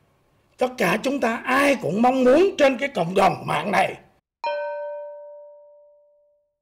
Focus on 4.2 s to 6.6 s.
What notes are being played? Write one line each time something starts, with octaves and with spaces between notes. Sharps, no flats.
D5 A#5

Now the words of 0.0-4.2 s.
tất cả chúng ta ai cũng mong muốn trên cái cộng đồng mạng này